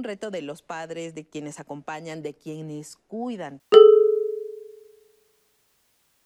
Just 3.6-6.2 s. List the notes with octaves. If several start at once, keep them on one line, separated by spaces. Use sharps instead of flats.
G#4 A4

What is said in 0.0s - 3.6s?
un reto de los padres, de quienes acompañan, de quienes cuidan